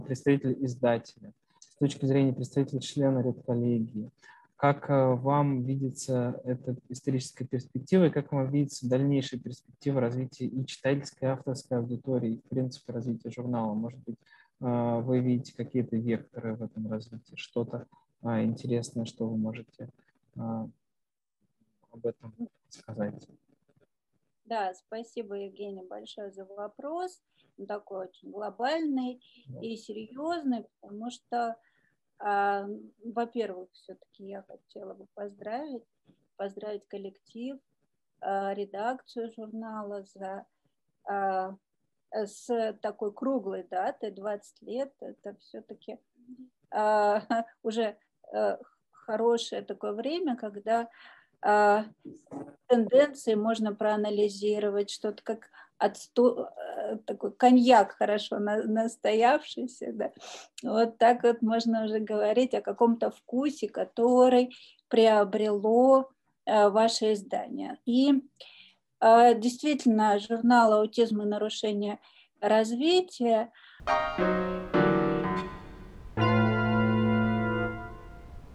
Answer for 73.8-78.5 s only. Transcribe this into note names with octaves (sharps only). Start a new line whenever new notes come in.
D#5 F5 G5 A#5 C#6 F6
F#3 D#4 C5 C#5
D3 E3 F#3 G3 A#3
F#2
A2 F4 B4 F5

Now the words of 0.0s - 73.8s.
представителя издателя, с точки зрения представителя члена редколлегии, как э, вам видится эта историческая перспектива и как вам видится дальнейшая перспектива развития и читательской, и авторской аудитории, и, в принципе, развития журнала? Может быть, э, вы видите какие-то векторы в этом развитии, что-то э, интересное, что вы можете об этом сказать? Да, спасибо, Евгений, большое за вопрос. Он такой очень глобальный и серьезный, потому что во-первых, все-таки я хотела бы поздравить, поздравить коллектив, а, редакцию журнала за а, с такой круглой датой, 20 лет, это все-таки уже хорошее такое время, когда тенденции можно проанализировать, что-то как отсто... Э, такой коньяк хорошо настоявшийся, да. Вот так вот можно уже говорить о каком-то вкусе, который приобрело э, ваше издание. И э, действительно, журнал «Аутизм и нарушение развития»